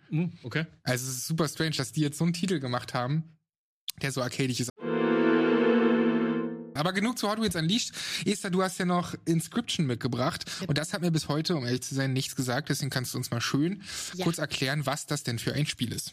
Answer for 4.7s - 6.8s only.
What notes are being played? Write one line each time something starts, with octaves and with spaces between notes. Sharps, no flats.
E3 A#3 B3 F#4 A4 C5